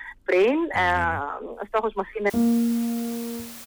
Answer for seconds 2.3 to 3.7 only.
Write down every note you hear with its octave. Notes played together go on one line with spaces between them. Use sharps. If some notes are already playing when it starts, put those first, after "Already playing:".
A#3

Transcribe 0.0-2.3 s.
πριν. Ε, ο στόχος μας είναι